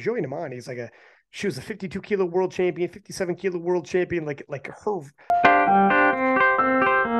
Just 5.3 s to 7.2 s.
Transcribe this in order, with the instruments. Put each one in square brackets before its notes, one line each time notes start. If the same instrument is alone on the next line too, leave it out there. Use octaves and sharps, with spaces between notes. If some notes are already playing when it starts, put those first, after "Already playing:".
Already playing: [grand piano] F5
[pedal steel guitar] D4 G4 C5 [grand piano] F5
[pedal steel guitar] G3 [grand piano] G5
[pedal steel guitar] D4 G4 C5
C4
G4 C5
[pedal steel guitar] C4 [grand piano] E6
[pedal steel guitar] G4 C5
A#3